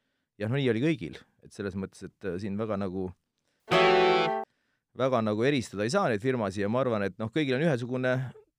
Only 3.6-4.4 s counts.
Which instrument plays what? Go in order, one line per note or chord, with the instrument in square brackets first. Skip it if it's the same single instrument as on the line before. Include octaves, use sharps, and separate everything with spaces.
[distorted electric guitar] E3 [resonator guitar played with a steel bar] F3 C#5 E5 [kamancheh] A3 G4 [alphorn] F#4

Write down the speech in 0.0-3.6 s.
ja noh, nii oli kõigil, et selles mõttes, et siin väga nagu,